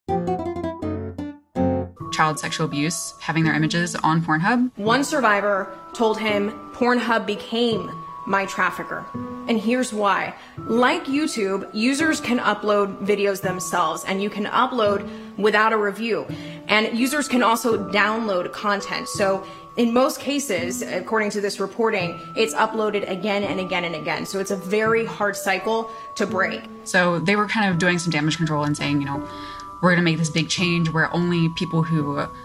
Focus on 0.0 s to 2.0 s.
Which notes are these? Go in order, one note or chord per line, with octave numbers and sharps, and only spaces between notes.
A#2 F3 A#3 G4
F#4
E4
F4
F4
E4
F#2 C#3 F#3 A3 D#4
D4
F#2 C#3 F#3 A3 C4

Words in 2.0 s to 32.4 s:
child sexual abuse having their images on Pornhub. One survivor told him Pornhub became my trafficker. And here's why. Like YouTube, users can upload videos themselves and you can upload without a review. And users can also download content. So in most cases, according to this reporting, it's uploaded again and again and again. So it's a very hard cycle to break. So they were kind of doing some damage control and saying, you know, we're going to make this big change where only people who